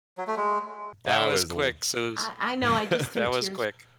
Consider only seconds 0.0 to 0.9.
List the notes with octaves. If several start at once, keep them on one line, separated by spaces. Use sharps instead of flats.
F#3
A3
G#3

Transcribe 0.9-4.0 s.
That was quick, Suze. I, I know. I just That was Tears quick.